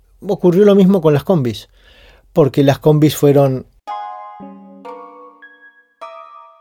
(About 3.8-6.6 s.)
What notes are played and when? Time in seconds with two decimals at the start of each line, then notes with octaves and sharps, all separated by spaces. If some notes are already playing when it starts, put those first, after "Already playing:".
3.87 G#4 D#5 F#5 C6
4.40 G3 C#4
4.85 A#3 D4 B4 C#6
5.42 G#6
6.01 E5 A#5 D6 D#6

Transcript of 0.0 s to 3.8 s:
ocurrió lo mismo con las combis, porque las combis fueron